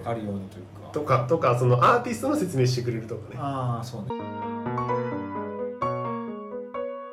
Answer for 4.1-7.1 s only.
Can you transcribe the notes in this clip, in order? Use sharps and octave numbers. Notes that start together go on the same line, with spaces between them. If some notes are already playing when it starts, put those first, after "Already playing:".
Already playing: A#3 A#4 A#5
G#2
A#3
B2
C#6
A#3 B4 B5
G2
G#3
B3
B2 C#5 C#6
A#3
G#3
B3
B3 C#5 C#6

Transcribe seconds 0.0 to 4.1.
分かるようにというか。とかとかそのアーティストの説明してくれるとかね。ああそうね。